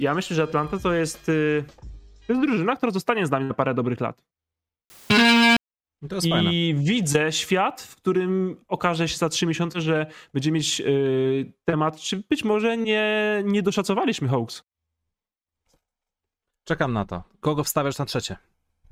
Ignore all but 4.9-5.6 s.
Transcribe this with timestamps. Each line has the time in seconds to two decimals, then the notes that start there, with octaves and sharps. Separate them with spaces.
5.11 G#3
5.17 A#3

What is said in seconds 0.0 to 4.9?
Ja myślę, że Atlanta to jest, y, to jest drużyna, która zostanie z nami na parę dobrych lat.